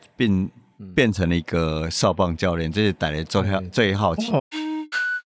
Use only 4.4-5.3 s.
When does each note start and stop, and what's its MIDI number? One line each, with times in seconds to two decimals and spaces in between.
4.52 4.80 63
4.93 5.17 90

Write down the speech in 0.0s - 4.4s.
变变成了一个少棒教练，这是大家最好最好奇。